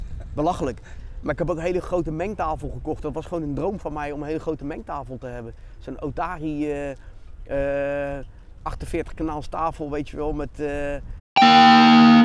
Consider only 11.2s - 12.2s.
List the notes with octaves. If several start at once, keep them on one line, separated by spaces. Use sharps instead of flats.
A#3 G5